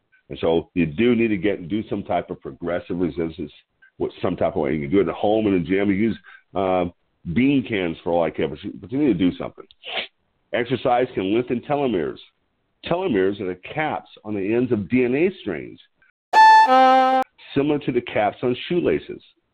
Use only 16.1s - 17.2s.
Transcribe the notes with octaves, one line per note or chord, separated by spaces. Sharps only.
A5
C4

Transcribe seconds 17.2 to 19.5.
similar to the caps on shoelaces.